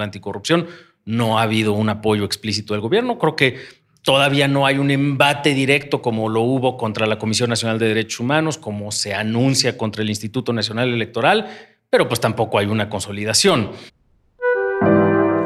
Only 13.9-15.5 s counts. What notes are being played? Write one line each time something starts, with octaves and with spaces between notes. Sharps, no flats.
B4
G4
G#2 E3 D5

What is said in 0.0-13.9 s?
anticorrupción, no ha habido un apoyo explícito del gobierno, creo que todavía no hay un embate directo como lo hubo contra la Comisión Nacional de Derechos Humanos, como se anuncia contra el Instituto Nacional Electoral, pero pues tampoco hay una consolidación